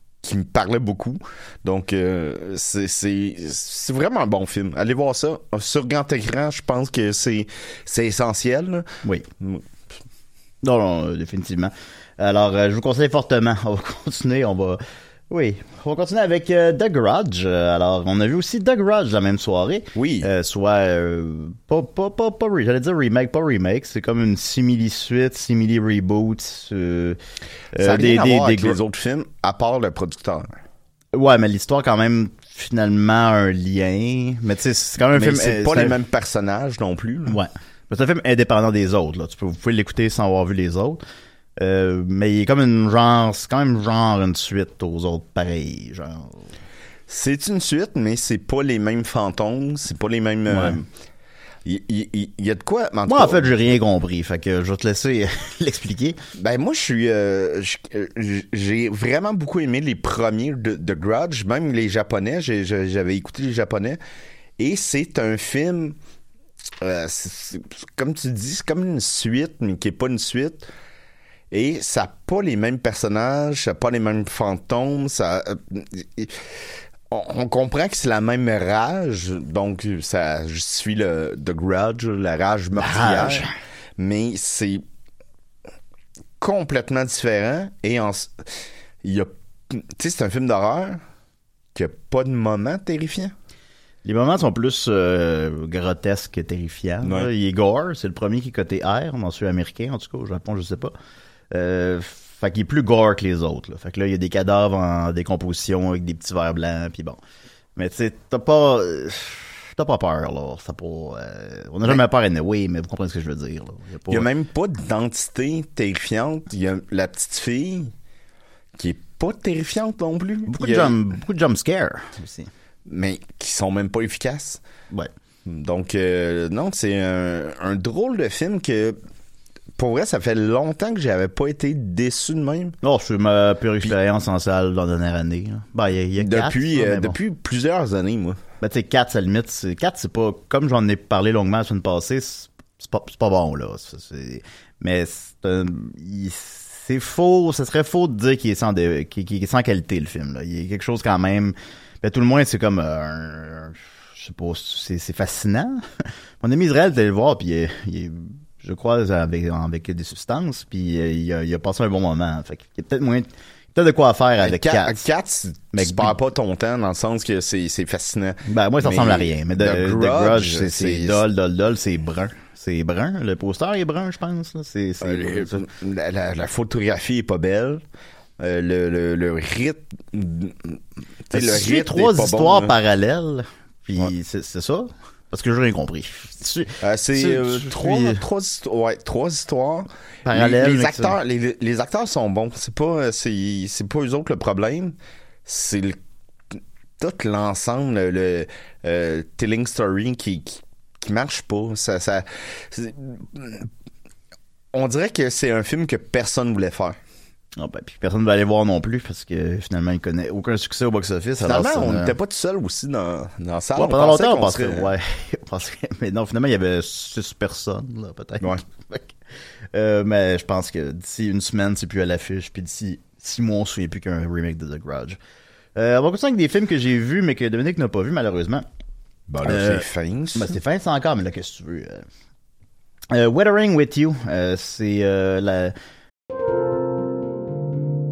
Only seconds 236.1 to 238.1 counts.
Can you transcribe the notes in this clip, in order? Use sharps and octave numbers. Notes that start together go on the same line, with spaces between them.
C5
A#4
C3 F4 A4
C3
G3
A#3
D3
D3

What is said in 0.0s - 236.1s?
qui me parlait beaucoup. Donc, euh, c'est- vraiment un bon film. Allez voir ça. Sur grand écran, je pense que c'est essentiel. Oui. Non, non, euh, définitivement. Alors, euh, je vous conseille fortement. On va continuer, on va... Oui, on va continuer avec euh, The Grudge. Euh, Alors, on a vu aussi The Grudge la même soirée. Oui. Euh, soit, euh, pas, pas, pas, pas, j'allais dire remake, pas remake. C'est comme une simili-suite, simili-reboot. Euh, Ça a euh, rien à voir avec gr- les autres films, à part le producteur. Ouais, mais l'histoire quand même finalement un lien. Mais tu sais, c'est quand même un Mais film. c'est euh, pas les un- mêmes personnages non plus. là. Ouais. Mais C'est un film indépendant des autres. Là. Tu peux, vous pouvez l'écouter sans avoir vu les autres. Euh, mais il est comme une genre, c'est quand même genre une suite aux autres pareils, genre. C'est une suite, mais c'est pas les mêmes fantômes, c'est pas les mêmes. euh, Ouais. Il y, a de quoi. en Moi, en fait, j'ai rien compris, fait que je vais te laisser l'expliquer. Ben moi je suis euh, j'ai vraiment beaucoup aimé les premiers de, de Grudge, même les japonais, j'avais écouté les japonais et c'est un film euh, comme tu dis, c'est comme une suite mais qui est pas une suite. Et ça n'a pas les mêmes personnages, ça n'a pas les mêmes fantômes, ça euh, on, on comprend que c'est la même rage, donc ça suit le The Grudge, la rage meurtrière. rage. Mais c'est complètement différent et en, il y a tu sais c'est un film d'horreur qui a pas de moment terrifiant. Les moments sont plus euh, grotesques que terrifiants. Ouais. Il est gore, c'est le premier qui est coté R, dans celui américain, en tout cas, au Japon, je sais pas. Euh, fait qu'il est plus gore que les autres. Là. Fait que là, il y a des cadavres en décomposition avec des petits verres blancs, puis bon. Mais tu sais, t'as pas... euh, T'as pas peur, là. Pas... euh, on n'a jamais peur anyway, mais vous comprenez ce que je veux dire. Là. Il y a pas- Il y a même pas d'identité terrifiante. Il y a la petite fille qui est pas terrifiante non plus. beaucoup, Il de a- jump, beaucoup de jump scare aussi. mais qui sont même pas efficaces. Ouais. Donc, euh, non, c'est un, un drôle de film que, pour vrai, ça fait longtemps que j'avais pas été déçu de même. Non, c'est ma pire expérience en salle dans la dernière année. là. Ben, il y y a Depuis, là, euh, bon. depuis plusieurs années, moi. Ben, tu sais, 4, à la limite, c'est, 4, c'est pas, comme j'en ai parlé longuement la semaine passée, c'est pas, c'est pas bon, là. Mais c'est, faux, ce serait faux de dire qu'il est sans, est sans qualité, le film, là. Il y a quelque chose quand même, ben, tout le moins, c'est comme, euh, je sais pas, c'est, fascinant. Mon ami Israël allé le voir, puis il, est- il est- je crois, avec, avec des substances, puis euh, il a, il a passé un bon moment. Fait qu'il y a peut-être moins, peut-être de quoi faire avec Cat- 4. Cats, Mais- tu perds pas ton temps dans le sens que c'est c'est fascinant. Ben, moi, ça ressemble à rien. Mais de, The Grudge, c'est, dol, dol, dol, c'est brun. C'est brun. Le poster est brun, je pense. là. C'est, c'est, Euh, la, la- la photographie est pas belle. Euh, le, le, le rythme. le rythme trois histoires bon, là. parallèles? Puis c'est, c'est ça? Parce que j'ai rien compris. Euh, c'est euh, trois, trois, histo- ouais, trois histoires. Parallèles, Les, acteurs, les, les acteurs sont bons. C'est pas, euh, c'est, c'est pas eux autres le problème. C'est le- tout l'ensemble, le, le, euh, telling story qui, qui, qui marche pas. Ça, ça, c'est- on dirait que c'est un film que personne voulait faire. Ah, ben, puis personne ne va aller voir non plus parce que finalement, il connaît aucun succès au box-office. Finalement, ça on ne- n'était pas tout seul aussi dans, dans salle. Ouais, pendant longtemps, on pensait, serait- ouais, on pensait- mais non, finalement, il y avait six personnes, là, peut-être. Ouais. Euh, mais je pense que d'ici une semaine, c'est plus à l'affiche, puis d'ici six mois, on se souvient plus qu'un remake de The Grudge. Euh, on va continuer avec des films que j'ai vus, mais que Dominique n'a pas vu, malheureusement. Ben là, Euh, c'est fin. ça. Ben, c'est fin, c'est encore, mais là, qu'est-ce que tu veux? Euh, euh, Weathering with You, euh, c'est euh, la,